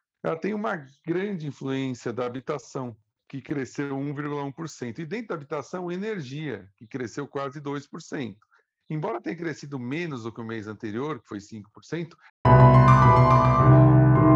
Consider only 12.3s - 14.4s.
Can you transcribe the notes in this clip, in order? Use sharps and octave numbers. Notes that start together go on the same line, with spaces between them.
C2 B2 B5
B5
C6
D6
C2 B2 B5
C6
D6
D6
C2 C3 D#3
C3 D#3 C6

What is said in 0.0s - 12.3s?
ela tem uma grande influência da habitação, que cresceu 1,1%, e dentro da habitação, energia, que cresceu quase 2%. Embora tenha crescido menos do que o mês anterior, que foi 5%,